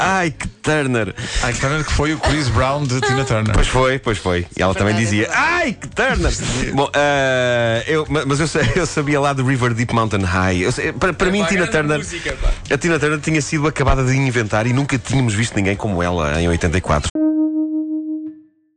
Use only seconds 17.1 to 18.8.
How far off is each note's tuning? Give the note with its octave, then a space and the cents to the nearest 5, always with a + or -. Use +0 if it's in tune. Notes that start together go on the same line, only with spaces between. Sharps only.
D#4 +0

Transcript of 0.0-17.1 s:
é Ike Turner. Ike Turner, que foi o Chris Brown de Tina Turner. Pois foi, pois foi. E ela também dizia, é ai, que Turner! Bom, ah, eu, ma- mas eu, eu sabia lá de River Deep Mountain High. Eu para para mim, pá, Tina Turner. música, a Tina Turner tinha sido acabada de inventar e nunca tínhamos visto ninguém como ela em 84.